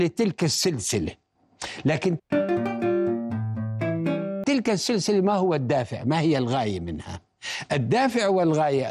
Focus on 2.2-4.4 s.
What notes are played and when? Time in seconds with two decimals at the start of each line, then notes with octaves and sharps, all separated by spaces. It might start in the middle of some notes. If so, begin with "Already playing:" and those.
2.32 G3 D4
2.49 F4
2.57 A#2
2.66 G4
2.82 G3 F4
3.07 A#2
3.31 A2
3.57 A2
3.81 E3 E4
4.06 G3 C#4